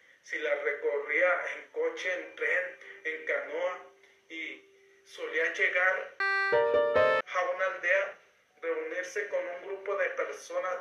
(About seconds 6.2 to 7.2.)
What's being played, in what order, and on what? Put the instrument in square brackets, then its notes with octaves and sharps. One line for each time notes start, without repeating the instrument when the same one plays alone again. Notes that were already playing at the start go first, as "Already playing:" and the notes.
Already playing: [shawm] G4
[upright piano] A#4 D5
A#4 D5
[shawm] A4 [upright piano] C5 D#5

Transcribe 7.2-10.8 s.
a una aldea, reunirse con un grupo de personas